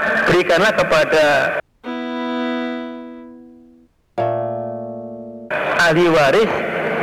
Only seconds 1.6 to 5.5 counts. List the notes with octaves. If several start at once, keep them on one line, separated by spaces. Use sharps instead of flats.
B3 E4
A#2 A3